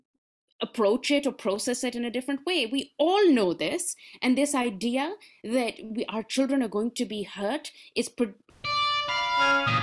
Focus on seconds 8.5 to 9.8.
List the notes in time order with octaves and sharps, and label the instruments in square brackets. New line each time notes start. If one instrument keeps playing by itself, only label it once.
[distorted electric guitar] D5
[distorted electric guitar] F5 [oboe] B5
[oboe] C#4
[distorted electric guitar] A#2 E3 [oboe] D#6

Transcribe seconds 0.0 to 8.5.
approach it or process it in a different way. We all know this, and this idea that we, our children are going to be hurt is